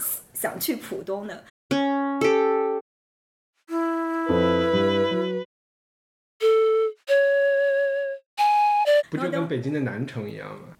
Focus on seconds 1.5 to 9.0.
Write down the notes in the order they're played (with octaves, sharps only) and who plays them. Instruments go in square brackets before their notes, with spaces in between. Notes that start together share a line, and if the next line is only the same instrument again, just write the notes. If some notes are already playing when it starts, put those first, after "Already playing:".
[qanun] C#4
G4 A4
[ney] E4
[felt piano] F2 A4 [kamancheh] B4
[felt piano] G2
F#3
[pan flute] A4
C#5
G#5
D5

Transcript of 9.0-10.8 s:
不就跟北京的南城一样吗？